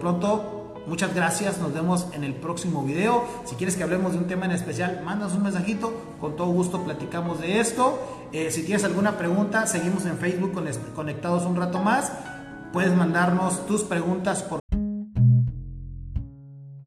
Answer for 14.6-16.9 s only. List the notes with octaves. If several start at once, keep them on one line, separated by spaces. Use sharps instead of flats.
G#3
B2 G#3
F1
C#3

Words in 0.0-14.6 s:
pronto, Muchas gracias, nos vemos en el próximo video. Si quieres que hablemos de un tema en especial, mandas un mensajito, con todo gusto platicamos de esto. Eh, si tienes alguna pregunta, seguimos en Facebook conectados un rato más. Puedes mandarnos tus preguntas por